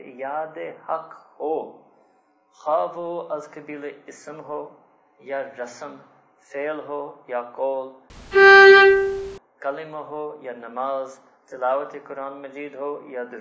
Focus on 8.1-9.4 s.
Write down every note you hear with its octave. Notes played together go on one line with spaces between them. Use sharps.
G4